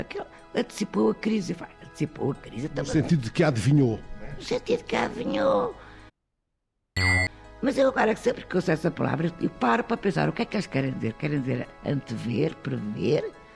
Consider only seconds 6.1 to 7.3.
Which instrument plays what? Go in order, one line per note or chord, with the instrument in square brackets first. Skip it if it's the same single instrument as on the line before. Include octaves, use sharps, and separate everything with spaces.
[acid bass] F#2 [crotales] B6 C7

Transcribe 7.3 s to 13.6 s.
Mas eu agora, sempre que uso essa palavra, eu paro para pensar o que é que eles querem dizer. Querem dizer antever, prever?